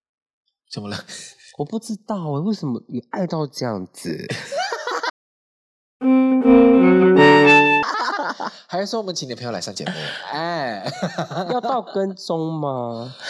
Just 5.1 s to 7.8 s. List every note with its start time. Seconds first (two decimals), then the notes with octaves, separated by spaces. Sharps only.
6.03 C4
6.43 A#3 C4
6.80 F#3
7.16 D3 A#5
7.48 A5